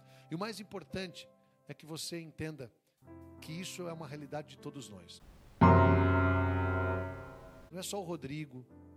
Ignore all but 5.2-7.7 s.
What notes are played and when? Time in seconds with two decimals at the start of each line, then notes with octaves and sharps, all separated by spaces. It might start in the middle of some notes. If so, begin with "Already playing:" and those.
5.61 F#2 C3 A#5 C6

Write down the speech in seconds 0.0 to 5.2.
E o mais importante é que você entenda que isso é uma realidade de todos nós.